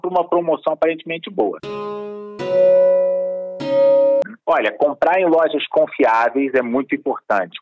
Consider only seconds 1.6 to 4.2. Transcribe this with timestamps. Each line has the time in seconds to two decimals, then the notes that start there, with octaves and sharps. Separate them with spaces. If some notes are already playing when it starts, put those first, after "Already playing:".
1.63 G#3
2.39 F#3 B4
3.60 C#4 D#4 C6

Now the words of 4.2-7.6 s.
Né? Olha, comprar em lojas confiáveis é muito importante.